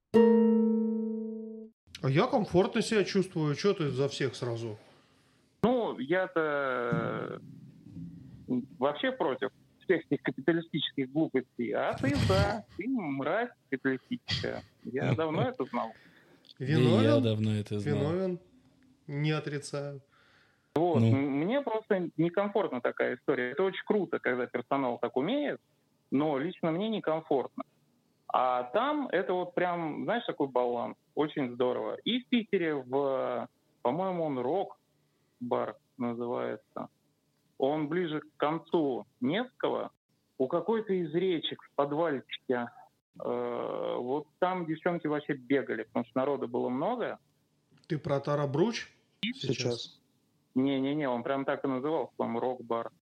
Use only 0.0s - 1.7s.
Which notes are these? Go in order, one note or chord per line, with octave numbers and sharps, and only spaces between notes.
A3 A#4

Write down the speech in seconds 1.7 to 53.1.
А я комфортно себя чувствую. Что ты за всех сразу? Ну, я-то э, вообще против всех этих капиталистических глупостей, а ты за, ты мразь капиталистическая. Я давно это знал. Да и я Виновен? давно это знал. Виновен. Не отрицаю. Вот. Ну. Мне просто некомфортна такая история. Это очень круто, когда персонал так умеет, но лично мне некомфортно. А там это вот прям, знаешь, такой баланс. Очень здорово. И в Питере, в, по-моему, он рок-бар называется. Он ближе к концу Невского. У какой-то из речек в подвальчике э, вот там девчонки вообще бегали, потому что народа было много. Ты про Тарабруч? Сейчас. Не-не-не, он прям так и назывался, по-моему, рок-бар.